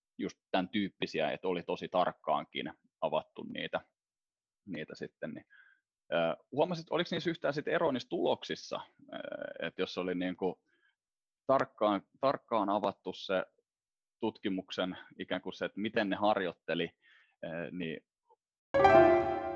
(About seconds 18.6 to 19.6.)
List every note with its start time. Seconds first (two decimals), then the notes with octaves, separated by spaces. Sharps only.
18.74 C#5
18.79 G4
18.84 G5
18.89 E5
18.95 F4